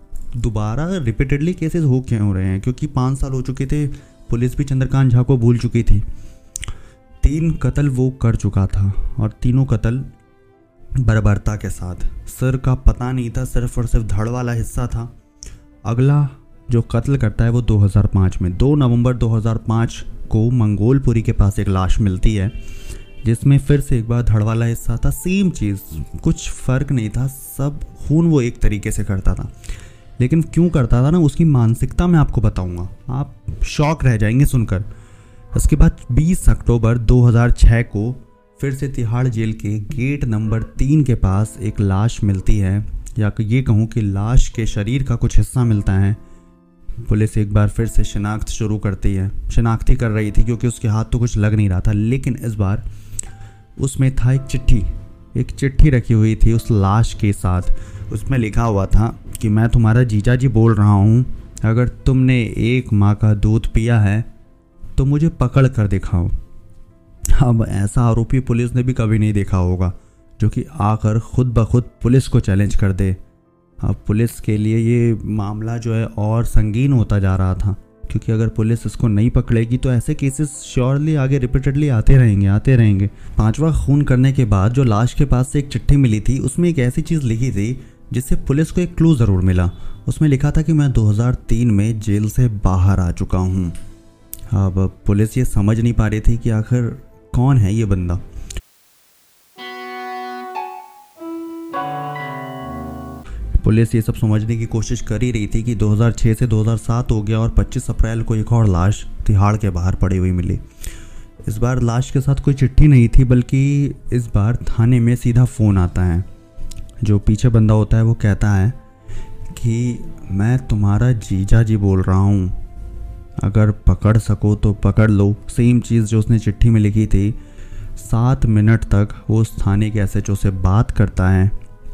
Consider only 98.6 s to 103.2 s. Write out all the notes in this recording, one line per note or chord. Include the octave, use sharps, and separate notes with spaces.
B3 F#4
F#5 G#5 A5
E4
D3 C#4 B4 C#5 F#5
C3 B5
D#2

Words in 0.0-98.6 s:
दोबारा रिपीटेडली केसेस हो क्यों रहे हैं, क्योंकि पाँच साल हो चुके थे, पुलिस भी चंद्रकांत झा को भूल चुकी थी। तीन कत्ल वो कर चुका था और तीनों कत्ल बर्बरता के साथ। सर का पता नहीं था, सिर्फ़ और सिर्फ़ धड़ वाला हिस्सा था। अगला जो कत्ल करता है वो 2005 में। 2 नवंबर 2005 को मंगोलपुरी के पास एक लाश मिलती है, जिसमें फिर से एक बार धड़ वाला हिस्सा था। सेम चीज़, कुछ फ़र्क नहीं था, सब खून वो एक तरीके से करता था। लेकिन क्यों करता था ना, उसकी मानसिकता मैं आपको बताऊँगा। आप शौक रह जाएँगे सुनकर। उसके बाद 20 अक्टूबर 2006 को फिर से तिहाड़ जेल के गेट नंबर तीन के पास एक लाश मिलती है। या ये कहूँ कि लाश के शरीर का कुछ हिस्सा मिलता है। पुलिस एक बार फिर से शिनाख्त शुरू करती है। शिनाख्ती कर रही थी क्योंकि उसके हाथ तो कुछ लग नहीं रहा था, लेकिन इस बार उसमें था एक चिट्ठी। एक चिट्ठी रखी हुई थी उस लाश के साथ। उसमें लिखा हुआ था कि मैं तुम्हारा जीजा जी बोल रहा हूँ, अगर तुमने एक माँ का दूध पिया है तो मुझे पकड़ कर दिखाओ। अब ऐसा आरोपी पुलिस ने भी कभी नहीं देखा होगा, जो कि आकर खुद ब खुद पुलिस को चैलेंज कर दे। अब पुलिस के लिए ये मामला जो है और संगीन होता जा रहा था, क्योंकि अगर पुलिस इसको नहीं पकड़ेगी तो ऐसे केसेस श्योरली आगे रिपीटेडली आते रहेंगे आते रहेंगे। पांचवा खून करने के बाद जो लाश के पास से एक चिट्ठी मिली थी, उसमें एक ऐसी चीज़ लिखी थी, जिससे पुलिस को एक क्लू ज़रूर मिला। उसमें लिखा था कि मैं 2003 में जेल से बाहर आ चुका हूँ। अब पुलिस ये समझ नहीं पा रही थी कि आखिर कौन है ये बंदा।